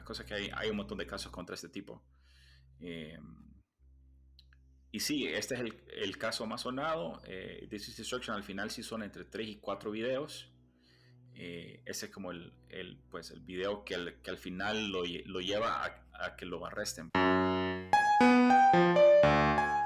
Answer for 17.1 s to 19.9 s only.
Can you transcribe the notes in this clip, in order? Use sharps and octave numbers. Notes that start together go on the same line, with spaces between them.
F#2
G#5
B3
G5
F3
D5
D2
G#5